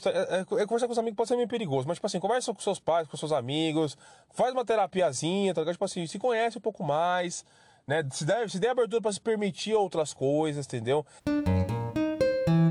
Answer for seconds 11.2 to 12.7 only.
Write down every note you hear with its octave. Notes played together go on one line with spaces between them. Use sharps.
D4
F#2
A#2
D#4
C5
E3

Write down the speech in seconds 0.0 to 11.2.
É, é, é, conversar com os amigos pode ser meio perigoso, mas, tipo assim, conversa com seus pais, com seus amigos, faz uma terapiazinha, tá ligado? Tipo assim, se conhece um pouco mais, né? Se der, se der abertura para se permitir outras coisas, entendeu?